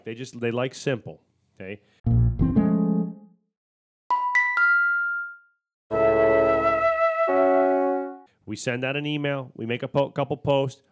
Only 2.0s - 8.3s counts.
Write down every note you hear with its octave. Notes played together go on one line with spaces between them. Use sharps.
A#1 A#2
F#1 E3 C4
F3 G#3 A3 C#4
B5
B6
F6
C#2 A2 E5
C#4 F#4